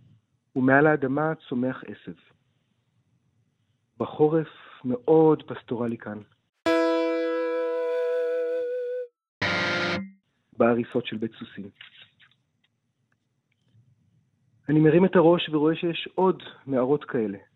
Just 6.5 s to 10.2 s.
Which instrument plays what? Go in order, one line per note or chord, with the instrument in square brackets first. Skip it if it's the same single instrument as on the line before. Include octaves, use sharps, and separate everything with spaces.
[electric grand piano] E4 [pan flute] B4
[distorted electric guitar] G2 F3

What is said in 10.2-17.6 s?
בהריסות של בית סוסים. אני מרים את הראש ורואה שיש עוד מערות כאלה,